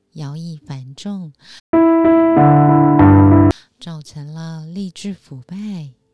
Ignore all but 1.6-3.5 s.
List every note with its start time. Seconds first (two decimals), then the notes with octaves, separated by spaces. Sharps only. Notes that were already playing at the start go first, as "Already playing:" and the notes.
1.73 E4
2.04 E4
2.36 D3
2.68 E4
2.99 G2
3.31 E4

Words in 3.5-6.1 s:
造成了吏治腐败，